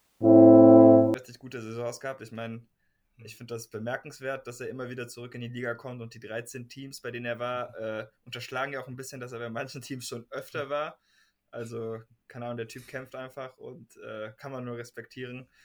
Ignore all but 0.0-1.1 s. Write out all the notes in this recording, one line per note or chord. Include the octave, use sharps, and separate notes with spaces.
A2 C4 E4